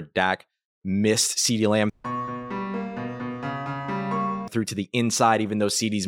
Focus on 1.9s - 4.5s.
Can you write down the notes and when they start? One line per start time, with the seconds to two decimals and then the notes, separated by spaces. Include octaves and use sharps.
2.04 B2 C#6
2.28 B2
2.50 G3
2.74 A#3
2.96 B2
3.20 B2
3.43 C#3
3.66 C#3
3.88 G3
4.11 A#3 C#6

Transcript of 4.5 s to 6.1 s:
through to the inside, even though CeeDee's